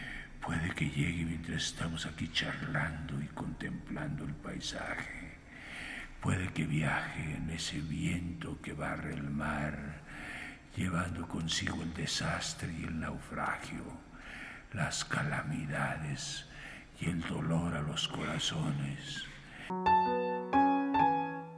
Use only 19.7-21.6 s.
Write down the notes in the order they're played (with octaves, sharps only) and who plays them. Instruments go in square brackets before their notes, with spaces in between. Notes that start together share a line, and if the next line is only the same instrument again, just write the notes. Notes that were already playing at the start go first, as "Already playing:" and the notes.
Already playing: [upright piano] F#3
A5
B3
C#4 G#5
A5
E3 G#5